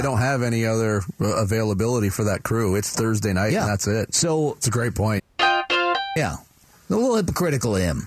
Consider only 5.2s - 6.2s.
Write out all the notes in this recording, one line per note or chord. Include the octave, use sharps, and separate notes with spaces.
F4 D#5 E5 G5
F4 C5 E5 F5
G5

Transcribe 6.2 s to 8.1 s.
yeah, a little hypocritical of him.